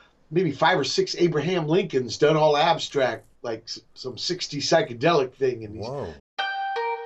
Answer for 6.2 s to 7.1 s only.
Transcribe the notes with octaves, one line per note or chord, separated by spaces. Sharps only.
G5 G6
A#4